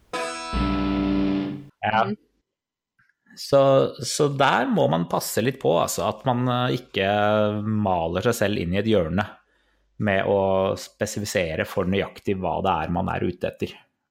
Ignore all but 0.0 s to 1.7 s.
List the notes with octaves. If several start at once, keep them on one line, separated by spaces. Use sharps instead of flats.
B3 E4
B1 G2 C#3 A3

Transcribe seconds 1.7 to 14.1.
Ja. Mm. Så, så der må man passe litt på, altså, at man eh, ikke maler seg selv inn i et hjørne med å spesifisere for nøyaktig hva det er man er ute etter.